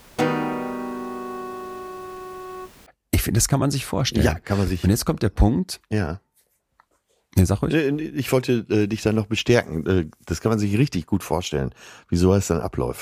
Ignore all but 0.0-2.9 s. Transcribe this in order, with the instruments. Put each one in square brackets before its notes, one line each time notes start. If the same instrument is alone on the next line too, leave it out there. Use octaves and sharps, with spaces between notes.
[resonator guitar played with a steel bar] D#3 G3 D#4 [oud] B3 [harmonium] F#4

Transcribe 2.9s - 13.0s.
Ich finde, das kann man sich vorstellen. Ja, kann man sich. Und jetzt kommt der Punkt, Ja. Nee, sag ruhig. Ich wollte äh, dich dann noch bestärken. Äh, Das kann man sich richtig gut vorstellen, wie sowas dann abläuft.